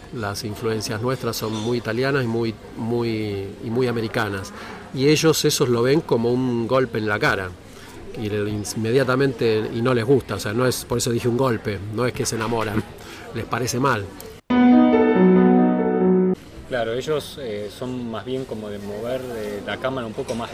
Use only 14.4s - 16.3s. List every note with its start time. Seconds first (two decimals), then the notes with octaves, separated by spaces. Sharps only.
14.50 B3
14.72 D#4
14.93 A4
15.15 F#3
15.36 B3
15.57 D#4
15.79 A4
16.00 F#3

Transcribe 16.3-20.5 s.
Claro, ellos eh, son más bien como de mover eh, la cámara un poco más